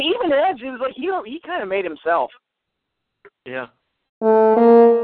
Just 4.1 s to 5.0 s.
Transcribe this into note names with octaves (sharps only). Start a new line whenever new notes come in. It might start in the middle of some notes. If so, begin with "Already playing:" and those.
A3
A#3